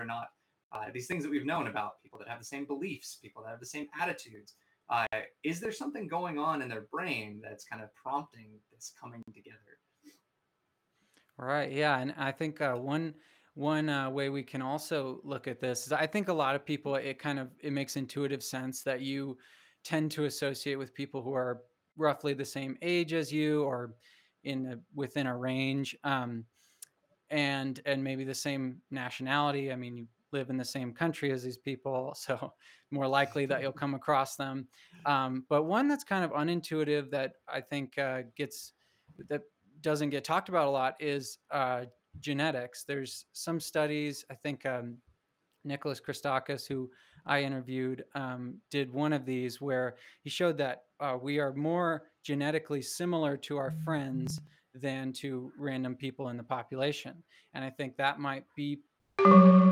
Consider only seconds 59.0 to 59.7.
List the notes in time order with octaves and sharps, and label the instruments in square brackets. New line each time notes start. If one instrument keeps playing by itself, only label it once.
[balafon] G4
G3
F#3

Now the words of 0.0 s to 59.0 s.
or not uh, these things that we've known about people that have the same beliefs, people that have the same attitudes, uh, is there something going on in their brain that's kind of prompting this coming together? Right. Yeah, and I think uh, one one uh, way we can also look at this is I think a lot of people it kind of it makes intuitive sense that you tend to associate with people who are roughly the same age as you or in a, within a range um, and and maybe the same nationality i mean you live in the same country as these people so more likely that you'll come across them um, but one that's kind of unintuitive that i think uh, gets that doesn't get talked about a lot is uh, genetics there's some studies i think um, nicholas christakis who i interviewed um, did one of these where he showed that uh, we are more genetically similar to our friends than to random people in the population. And I think that might be